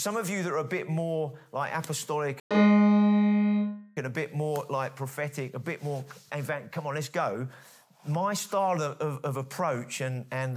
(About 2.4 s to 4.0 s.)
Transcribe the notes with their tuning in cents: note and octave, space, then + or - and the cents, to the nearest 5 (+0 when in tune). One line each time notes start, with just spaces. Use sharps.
G#3 +0 D#5 -25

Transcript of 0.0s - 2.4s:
some of you that are a bit more like apostolic